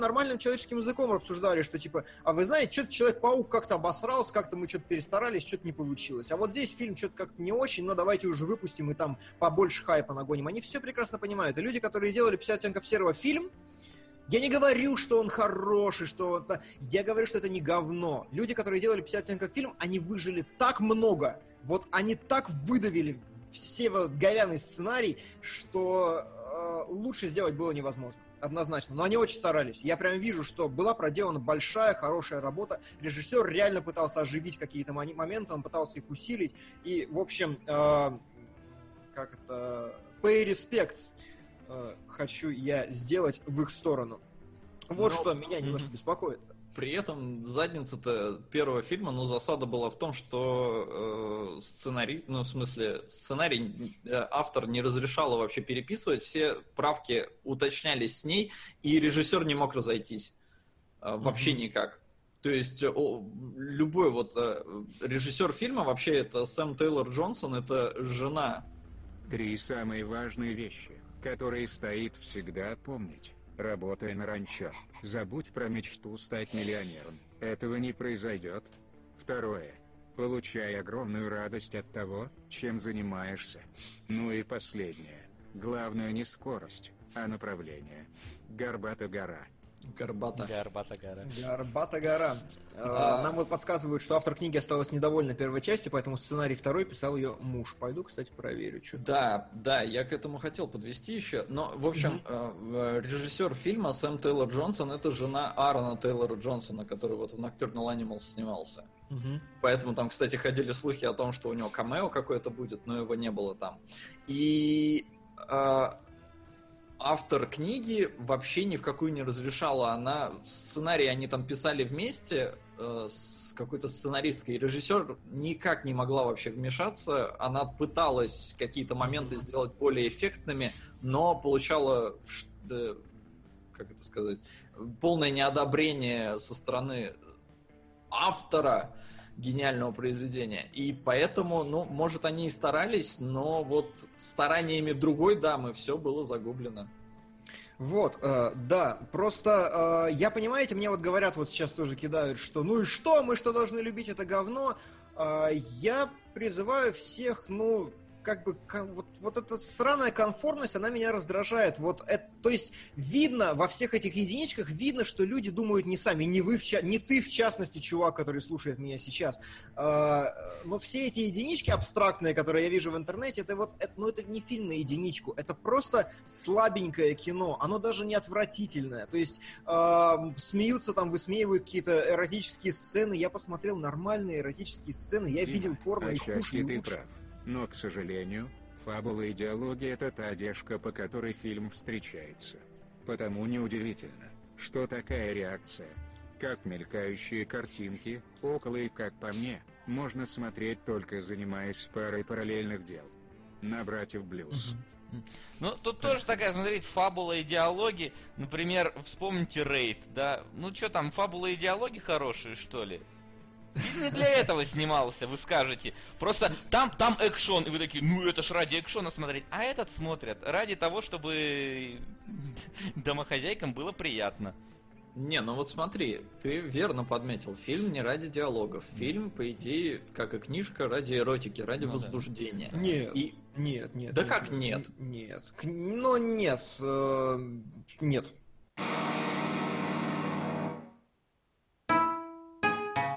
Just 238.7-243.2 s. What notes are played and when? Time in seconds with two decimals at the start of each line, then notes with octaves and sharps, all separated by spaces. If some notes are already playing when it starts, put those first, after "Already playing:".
238.79 G2 D#3 F#3 A#3
241.89 E4
242.63 G#4
242.96 C#3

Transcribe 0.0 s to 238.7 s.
нормальным человеческим языком обсуждали, что типа, а вы знаете, что-то Человек-паук как-то обосрался, как-то мы что-то перестарались, что-то не получилось. А вот здесь фильм что-то как-то не очень, но давайте уже выпустим и там побольше хайпа нагоним. Они все прекрасно понимают. И люди, которые делали 50 оттенков серого фильм, я не говорю, что он хороший, что он... Я говорю, что это не говно. Люди, которые делали 50 оттенков фильм, они выжили так много. Вот они так выдавили все вот говяный сценарий, что э, лучше сделать было невозможно. Однозначно. Но они очень старались. Я прям вижу, что была проделана большая, хорошая работа. Режиссер реально пытался оживить какие-то моменты, он пытался их усилить. И, в общем, э, как это... Pay respects э, хочу я сделать в их сторону. Вот Но... что меня немножко беспокоит. При этом задница-то первого фильма, ну, засада была в том, что э, сценарий, ну, в смысле, сценарий э, автор не разрешала вообще переписывать, все правки уточнялись с ней, и режиссер не мог разойтись. Э, вообще mm-hmm. никак. То есть о, любой вот э, режиссер фильма, вообще это Сэм Тейлор Джонсон, это жена. Три самые важные вещи, которые стоит всегда помнить работая на ранчо. Забудь про мечту стать миллионером. Этого не произойдет. Второе. Получай огромную радость от того, чем занимаешься. Ну и последнее. Главное не скорость, а направление. Горбата гора. Горбата. Горбата гора. Горбата гора. А... Нам вот подсказывают, что автор книги осталась недовольна первой частью, поэтому сценарий второй писал ее муж. Пойду, кстати, проверю. Что да, да, я к этому хотел подвести еще. Но, в общем, mm-hmm. режиссер фильма Сэм Тейлор Джонсон это жена Аарона Тейлора Джонсона, который вот в Nocturnal Animals снимался. Mm-hmm. Поэтому там, кстати, ходили слухи о том, что у него камео какое-то будет, но его не было там. И а, автор книги вообще ни в какую не разрешала. Она сценарий они там писали вместе э, с какой-то сценаристкой. Режиссер никак не могла вообще вмешаться. Она пыталась какие-то моменты сделать более эффектными, но получала э, как это сказать полное неодобрение со стороны автора гениального произведения. И поэтому, ну, может, они и старались, но вот стараниями другой дамы все было загублено. Вот, э, да, просто э, я, понимаете, мне вот говорят, вот сейчас тоже кидают, что ну и что, мы что должны любить это говно. Э, я призываю всех, ну, как бы вот, вот эта сраная конформность, она меня раздражает. Вот это, то есть видно во всех этих единичках, видно, что люди думают не сами, не вы, в не ты в частности, чувак, который слушает меня сейчас. А, но все эти единички абстрактные, которые я вижу в интернете, это вот, это, ну это не фильм на единичку, это просто слабенькое кино. Оно даже не отвратительное. То есть а, смеются там, высмеивают какие-то эротические сцены. Я посмотрел нормальные эротические сцены, я Дима, видел порно и хуже, ты прав. Но, к сожалению, фабула и идеология— это та одежка, по которой фильм встречается. Потому неудивительно, что такая реакция. Как мелькающие картинки, около и, как по мне, можно смотреть только занимаясь парой параллельных дел. На братьев Блюз. Ну, тут тоже такая, смотрите, фабула идеологии. Например, вспомните Рейд, да? Ну, что там, фабула идеологии хорошие, что ли? Фильм не для этого снимался, вы скажете. Просто там, там экшон, и вы такие, ну это ж ради экшона смотреть. А этот смотрят ради того, чтобы домохозяйкам было приятно. Не, ну вот смотри, ты верно подметил, фильм не ради диалогов. Фильм, по идее, как и книжка, ради эротики, ради ну, возбуждения. Да. Нет, и... нет, нет. Да нет, как нет? Нет. Ну нет, э, нет.